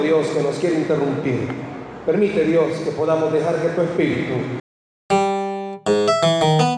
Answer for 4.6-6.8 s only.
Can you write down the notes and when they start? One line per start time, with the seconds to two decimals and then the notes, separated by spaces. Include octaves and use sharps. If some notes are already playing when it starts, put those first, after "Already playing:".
5.10 G3
5.87 G#2
6.08 E5
6.23 E3
6.41 D#3
6.59 B3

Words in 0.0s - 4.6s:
Dios, que nos quiere interrumpir. Permite, Dios, que podamos dejar que tu Espíritu